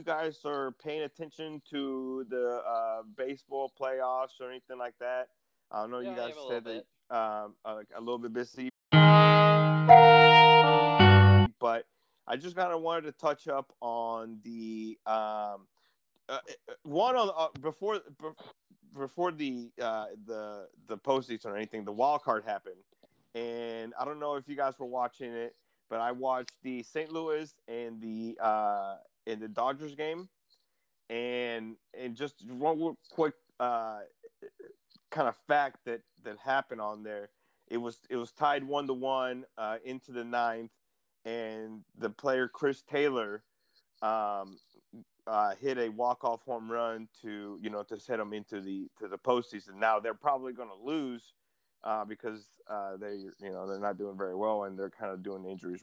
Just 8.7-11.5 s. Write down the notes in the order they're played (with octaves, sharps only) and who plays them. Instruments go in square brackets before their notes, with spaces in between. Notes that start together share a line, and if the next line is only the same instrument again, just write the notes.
[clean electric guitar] D#3 [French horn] G#3
[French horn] A#4 [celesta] F5 F#5
[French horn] D4
[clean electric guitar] G2 F#4